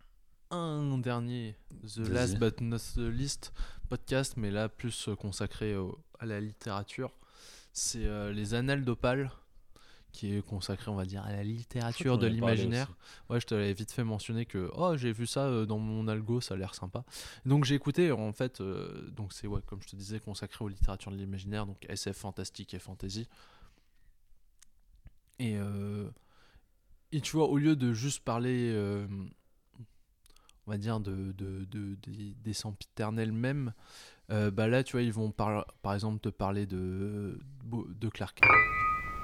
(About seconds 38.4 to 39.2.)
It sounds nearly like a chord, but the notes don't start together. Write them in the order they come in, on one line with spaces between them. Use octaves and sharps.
D7 C#7 D#6 B6